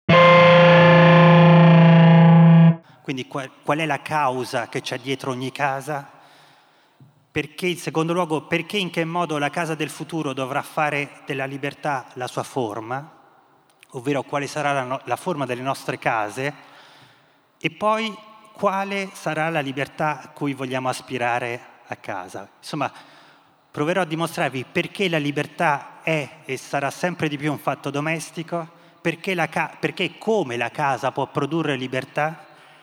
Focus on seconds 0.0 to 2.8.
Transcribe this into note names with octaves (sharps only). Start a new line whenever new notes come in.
E3 C5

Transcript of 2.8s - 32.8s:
quindi qual, è la causa che c'è dietro ogni casa, perché, in secondo luogo, perché in che modo la casa del futuro dovrà fare della libertà la sua forma, ovvero quale sarà la, no- la forma delle nostre case, e poi quale sarà la libertà a cui vogliamo aspirare a casa. Insomma, proverò a dimostrarvi perché la libertà è e sarà sempre di più un fatto domestico, perché, ca- perché come la casa può produrre libertà